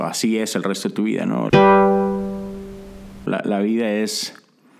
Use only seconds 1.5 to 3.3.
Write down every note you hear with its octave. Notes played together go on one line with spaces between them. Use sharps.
G3 B4